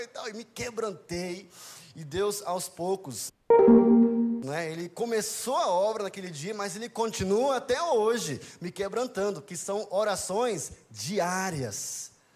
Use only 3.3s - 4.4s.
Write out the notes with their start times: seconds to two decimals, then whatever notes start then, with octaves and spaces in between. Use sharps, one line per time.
3.50 A#4
3.59 G4
3.68 A#3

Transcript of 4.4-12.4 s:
né, Ele começou a obra naquele dia, mas Ele continua até hoje me quebrantando, que são orações diárias.